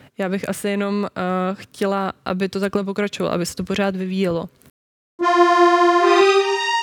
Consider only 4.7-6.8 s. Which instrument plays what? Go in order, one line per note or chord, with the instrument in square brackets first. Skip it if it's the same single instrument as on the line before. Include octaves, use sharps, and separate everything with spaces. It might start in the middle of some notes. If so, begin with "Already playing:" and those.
[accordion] F4
[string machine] G4 D#6
A#5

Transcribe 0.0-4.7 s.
Já bych asi jenom uh, chtěla, aby to takhle pokračovalo, aby se to pořád vyvíjelo,